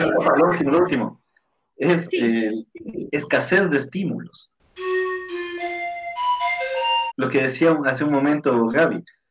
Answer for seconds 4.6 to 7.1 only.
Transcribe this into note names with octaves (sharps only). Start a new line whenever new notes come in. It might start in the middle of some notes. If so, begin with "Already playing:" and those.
F#4
F4
F5
B5
F5
C5
A#5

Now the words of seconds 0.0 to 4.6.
Lo último, lo último. Es escasez de estímulos.